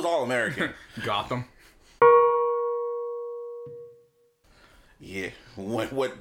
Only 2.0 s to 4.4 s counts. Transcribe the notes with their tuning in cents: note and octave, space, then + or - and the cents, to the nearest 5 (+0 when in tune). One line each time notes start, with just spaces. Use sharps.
A#4 +35 C#6 +0